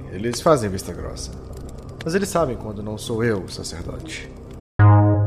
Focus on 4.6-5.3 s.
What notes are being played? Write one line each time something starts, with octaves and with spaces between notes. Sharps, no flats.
G#2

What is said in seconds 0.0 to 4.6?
Eles fazem vista grossa. Mas eles sabem quando não sou eu o sacerdote.